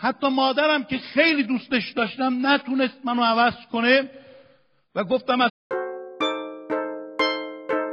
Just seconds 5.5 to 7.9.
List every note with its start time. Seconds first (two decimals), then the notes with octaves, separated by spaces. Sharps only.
5.71 F#4 A4 C5
6.20 D#4 A4 C5 D6
6.70 D#4 A4 C5
7.19 D#4 A4 C5 C6
7.69 D#4 A4 C5